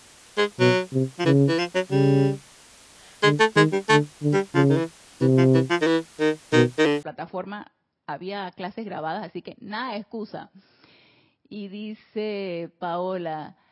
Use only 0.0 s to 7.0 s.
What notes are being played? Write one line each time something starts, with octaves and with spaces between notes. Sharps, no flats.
G#3
B2 F#3
C3
F3
C#3 E3
E3
F3
F#3
C#3 G3
D3 G#3
A3
D#3 G#3
G3
D3 A3
D3
G3
C#3 F3
D#3
E3
C3 E3
F3
E3
F3
D#3
E3
D#3
B2 D#3
D#3
D3